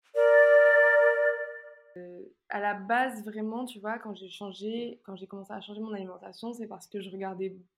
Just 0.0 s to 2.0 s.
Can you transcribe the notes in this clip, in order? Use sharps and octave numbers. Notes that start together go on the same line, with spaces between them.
A#4 D5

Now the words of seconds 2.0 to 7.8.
à la base vraiment, tu vois, quand j'ai changé, quand j'ai commencé à changer mon alimentation, c'est parce que je regardais